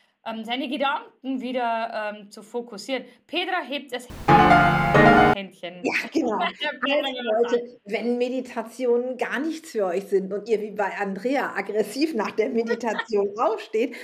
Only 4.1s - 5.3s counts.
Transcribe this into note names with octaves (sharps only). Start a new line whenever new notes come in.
D2 D3 F3 G#5
F#5
F5
D#2 D3 G#3 D#5
F5
F#5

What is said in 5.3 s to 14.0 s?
Händchen. Ja, genau. also, Leute, wenn Meditationen gar nichts für euch sind und ihr wie bei Andrea aggressiv nach der Meditation aufsteht,